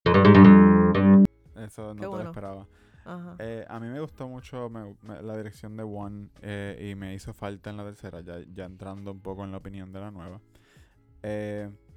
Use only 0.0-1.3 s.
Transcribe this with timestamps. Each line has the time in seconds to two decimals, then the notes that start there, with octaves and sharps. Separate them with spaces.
0.06 F2
0.14 G2
0.25 G#2
0.34 G2
0.44 F2
0.95 G2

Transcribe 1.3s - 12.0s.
Eso no Qué te lo esperaba. Ajá. Eh, a mí me gustó mucho me- me- la dirección de One eh, y me hizo falta en la tercera, ya, ya entrando un poco en la opinión de la nueva. Eh,